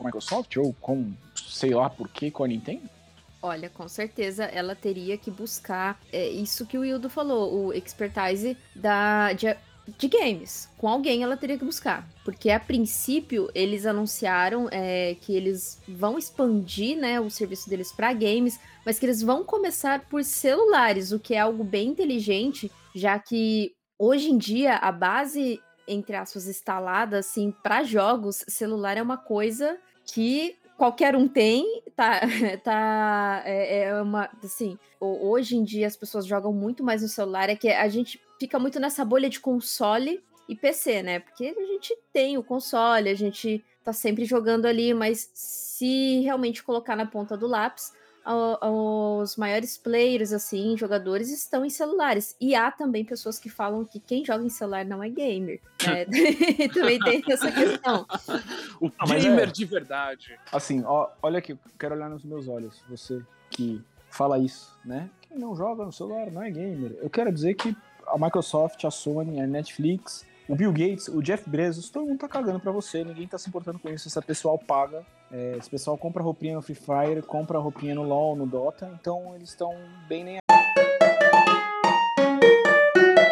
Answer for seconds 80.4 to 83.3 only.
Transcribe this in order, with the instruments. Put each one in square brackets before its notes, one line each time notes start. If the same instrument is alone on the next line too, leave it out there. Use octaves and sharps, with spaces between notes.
[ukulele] A5
C#5
E5
D5
A5
G#4
A#5
C#4
A#4
D5
F#4
E5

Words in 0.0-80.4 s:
a Microsoft, ou com sei lá por que com a Nintendo? Olha, com certeza ela teria que buscar é, isso que o Hildo falou, o expertise da, de, de, games. Com alguém ela teria que buscar. Porque a princípio eles anunciaram é, que eles vão expandir né, o serviço deles para games, mas que eles vão começar por celulares, o que é algo bem inteligente, já que hoje em dia a base entre aspas instalada assim para jogos celular é uma coisa que qualquer um tem, tá, tá, é, é, uma, assim, hoje em dia as pessoas jogam muito mais no celular, é que a gente fica muito nessa bolha de console e PC, né, porque a gente tem o console, a gente tá sempre jogando ali, mas se realmente colocar na ponta do lápis, os maiores players, assim, jogadores, estão em celulares. E há também pessoas que falam que quem joga em celular não é gamer. Né? também tem essa questão. O gamer é, de verdade. Assim, ó, olha aqui, eu quero olhar nos meus olhos. Você que fala isso, né? Quem não joga no celular não é gamer. Eu quero dizer que a Microsoft, a Sony, a Netflix, o Bill Gates, o Jeff Bezos, todo mundo tá cagando pra você, ninguém tá se importando com isso. Esse pessoal paga, é, esse pessoal compra roupinha no Free Fire, compra roupinha no LoL, no Dota, então eles estão bem nem